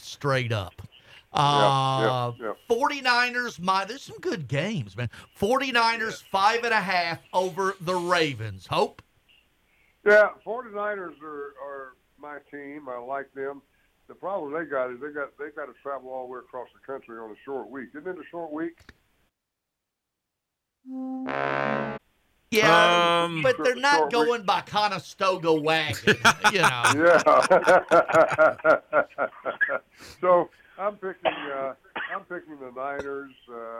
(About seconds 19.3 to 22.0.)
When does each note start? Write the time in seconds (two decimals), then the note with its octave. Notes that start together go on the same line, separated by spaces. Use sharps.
20.85 C4
21.26 C#2 F5
21.64 A3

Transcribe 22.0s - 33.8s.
Yeah, Um, but they're not Short week. going by Conestoga wagon. you know. Yeah. so I'm picking uh, I'm picking the Niners. Uh,